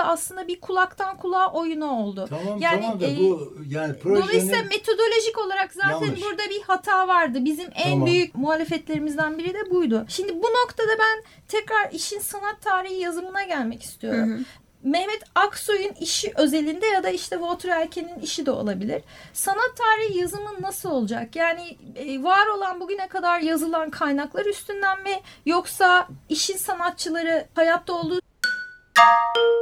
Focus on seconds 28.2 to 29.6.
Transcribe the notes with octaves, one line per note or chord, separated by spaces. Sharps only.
F#6
F5 A#5 D6 D#6 G#6 A#6
A#4